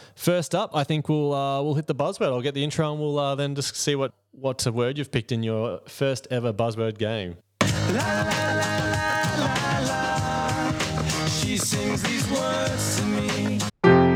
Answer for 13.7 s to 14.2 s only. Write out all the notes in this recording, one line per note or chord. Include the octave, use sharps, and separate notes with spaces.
F2 C3 F3 G4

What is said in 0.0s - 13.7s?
First up, I think we'll uh, we'll hit the buzzword. I'll get the intro and we'll uh, then just see what what word you've picked in your first ever buzzword game. La, la, la, she sings these words to me.